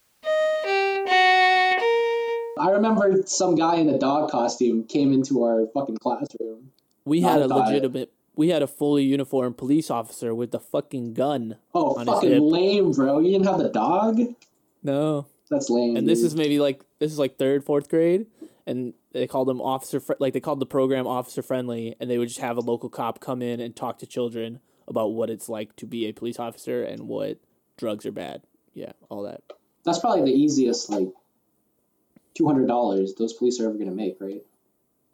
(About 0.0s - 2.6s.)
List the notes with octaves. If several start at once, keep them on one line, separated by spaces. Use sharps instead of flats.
D#5
G4
F#4
A#4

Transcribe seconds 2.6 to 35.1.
I remember some guy in a dog costume came into our fucking classroom. We had a legitimate. We had a fully uniformed police officer with the fucking gun. Oh, On his fucking lame, bro. You didn't have the dog? No, That's lame. and this is maybe like this is like third, fourth grade, and they called them officer fr- like they called the program officer friendly, and they would just have a local cop come in and talk to children about what it's like to be a police officer and what drugs are bad. Yeah, all that. That's probably the easiest, like, two hundred dollars those police are ever gonna make, right?